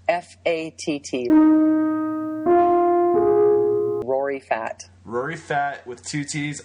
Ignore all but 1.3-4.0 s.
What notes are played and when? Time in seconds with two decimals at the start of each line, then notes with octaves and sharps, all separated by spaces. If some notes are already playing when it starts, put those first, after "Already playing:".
Already playing: D#4
2.46 F4
3.14 G#4